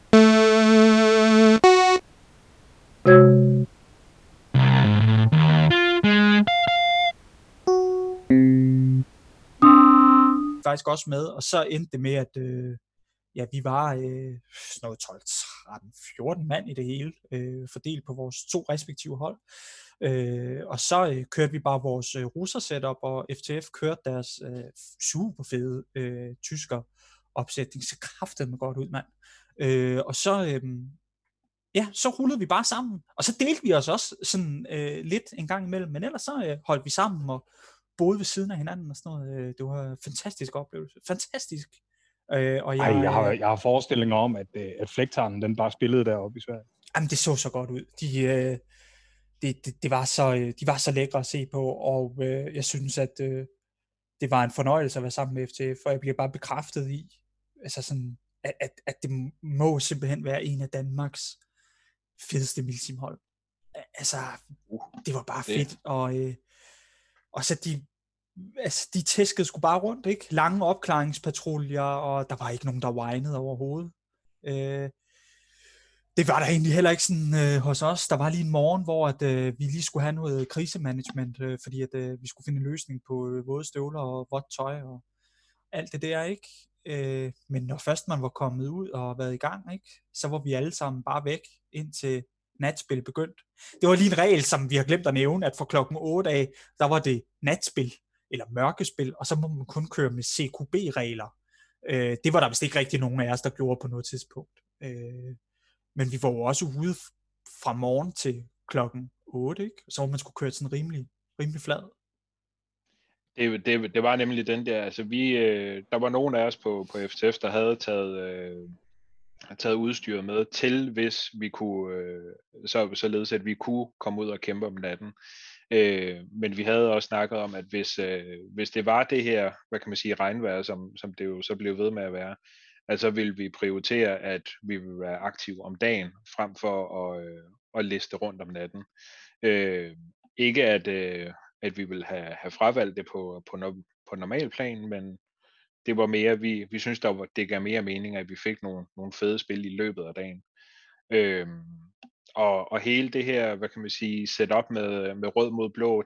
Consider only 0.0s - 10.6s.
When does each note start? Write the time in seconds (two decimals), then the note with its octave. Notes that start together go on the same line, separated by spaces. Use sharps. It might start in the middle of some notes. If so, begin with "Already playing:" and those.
0.13 A3
1.64 F#4
3.06 C3 G#3 F#4 C#5 E6 G#6
4.55 C2
4.85 G#2
5.00 A2
5.32 D#2
5.71 F4
6.04 G#3
6.48 F5
6.68 F5
7.67 F#4
8.30 C3
9.62 C4 D4 D#6